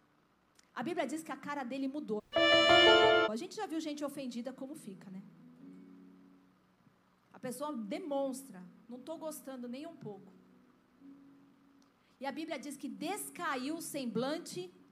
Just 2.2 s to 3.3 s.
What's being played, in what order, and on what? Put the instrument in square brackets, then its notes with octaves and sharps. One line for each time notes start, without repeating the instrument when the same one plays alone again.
[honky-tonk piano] E4 [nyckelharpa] D5
[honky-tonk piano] E4
F4
A4
A4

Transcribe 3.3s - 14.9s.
A gente já viu gente ofendida como fica, né? A pessoa demonstra, não estou gostando nem um pouco. E a Bíblia diz que descaiu o semblante